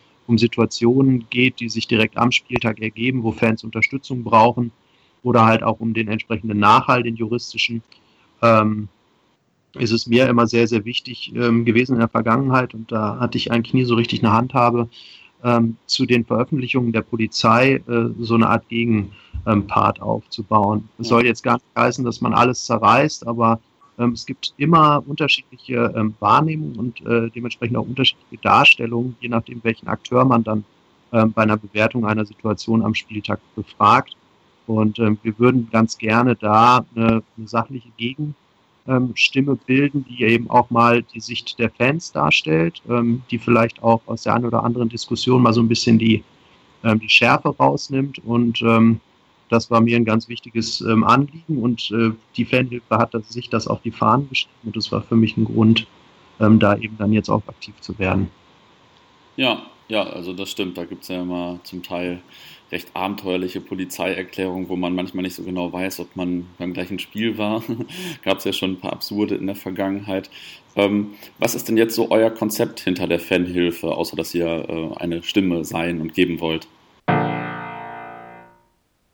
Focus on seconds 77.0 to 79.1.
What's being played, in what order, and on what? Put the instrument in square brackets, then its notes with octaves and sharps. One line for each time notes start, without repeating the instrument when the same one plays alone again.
[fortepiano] A#1 D3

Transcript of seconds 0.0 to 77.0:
um Situationen geht, die sich direkt am Spieltag ergeben, wo Fans Unterstützung brauchen oder halt auch um den entsprechenden Nachhalt, den juristischen, ähm, ist es mir immer sehr, sehr wichtig ähm, gewesen in der Vergangenheit und da hatte ich eigentlich nie so richtig eine Handhabe ähm, zu den Veröffentlichungen der Polizei äh, so eine Art Gegenpart ähm, aufzubauen. Es soll jetzt gar nicht heißen, dass man alles zerreißt, aber ähm, es gibt immer unterschiedliche ähm, Wahrnehmungen und äh, dementsprechend auch unterschiedliche Darstellungen, je nachdem, welchen Akteur man dann bei einer Bewertung einer Situation am Spieltag befragt. Und ähm, wir würden ganz gerne da eine, eine sachliche Gegenstimme bilden, die eben auch mal die Sicht der Fans darstellt, ähm, die vielleicht auch aus der einen oder anderen Diskussion mal so ein bisschen die, ähm, die Schärfe rausnimmt. Und ähm, das war mir ein ganz wichtiges Anliegen. Und äh, die Fanhilfe hat sich das auf die Fahnen geschrieben. Und das war für mich ein Grund, da eben dann jetzt auch aktiv zu werden. Ja, ja, also das stimmt. Da gibt es ja immer zum Teil recht abenteuerliche Polizeierklärungen, wo man manchmal nicht so genau weiß, ob man beim gleichen Spiel war. Gab es ja schon ein paar absurde in der Vergangenheit. Ähm, was ist denn jetzt so euer Konzept hinter der Fanhilfe, außer dass ihr äh, eine Stimme sein und geben wollt?